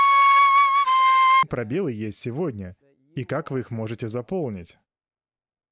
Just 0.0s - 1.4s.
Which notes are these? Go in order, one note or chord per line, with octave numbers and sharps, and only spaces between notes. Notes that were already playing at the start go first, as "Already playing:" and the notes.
Already playing: C#6
C6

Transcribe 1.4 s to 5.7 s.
пробелы есть сегодня и как вы их можете заполнить.